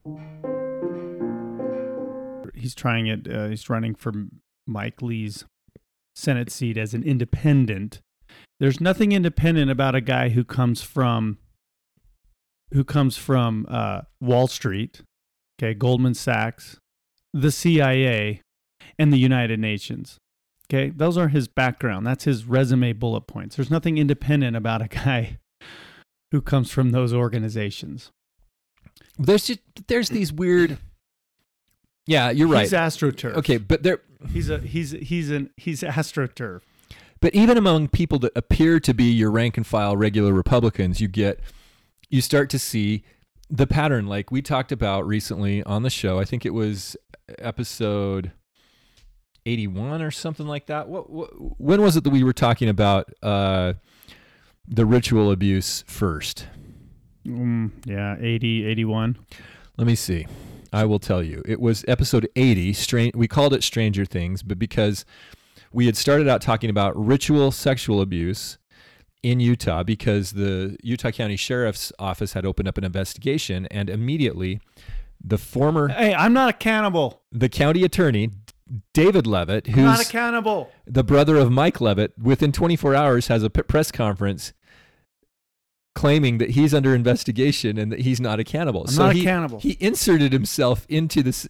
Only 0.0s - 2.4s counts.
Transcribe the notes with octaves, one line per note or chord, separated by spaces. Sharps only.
D#3
C4
F3
A#2
C4
C4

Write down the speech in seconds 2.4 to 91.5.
He's trying it. Uh, he's running for Mike Lee's Senate seat as an independent. There's nothing independent about a guy who comes from who comes from uh, Wall Street, okay, Goldman Sachs, the CIA, and the United Nations. Okay, those are his background. That's his resume bullet points. There's nothing independent about a guy who comes from those organizations. There's just there's these weird. Yeah, you're right. He's astroturf. Okay, but there He's a he's he's an he's astroturf. But even among people that appear to be your rank and file regular Republicans, you get you start to see the pattern like we talked about recently on the show. I think it was episode 81 or something like that. What, what when was it that we were talking about uh the ritual abuse first? Mm, yeah, 80, 81. Let me see. I will tell you. It was episode 80. Strange. We called it Stranger Things, but because we had started out talking about ritual sexual abuse in Utah, because the Utah County Sheriff's Office had opened up an investigation, and immediately the former Hey, I'm not a cannibal. the county attorney David Leavitt, I'm not a who's cannibal. the brother of Mike Leavitt, within 24 hours has a p- press conference claiming that he's under investigation and that he's not a cannibal. I'm so not a he, cannibal. he inserted himself into this.